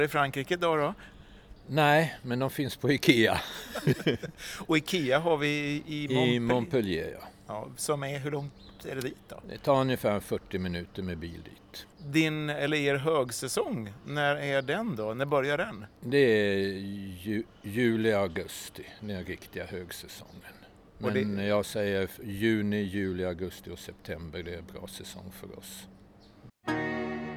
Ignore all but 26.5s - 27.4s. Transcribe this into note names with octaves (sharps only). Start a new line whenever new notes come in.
D#2 A#2 D#3 D#4 F#4 G#6